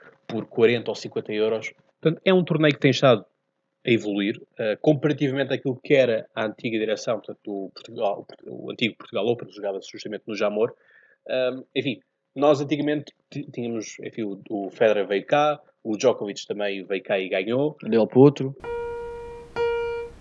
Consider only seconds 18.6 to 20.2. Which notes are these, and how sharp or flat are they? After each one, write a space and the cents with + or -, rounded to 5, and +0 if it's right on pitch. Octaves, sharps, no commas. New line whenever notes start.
A#4 +20
A#4 +10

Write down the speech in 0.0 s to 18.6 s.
por 40 ou 50 euros. Portanto, é um torneio que tem estado a evoluir, uh, comparativamente àquilo que era a antiga direção, portanto, o, Portugal, o, antigo Portugal Open, jogava-se justamente no Jamor. Enfim, nós antigamente tínhamos, enfim, o, o Federer veio cá, o Djokovic também veio cá e ganhou. O Del Potro.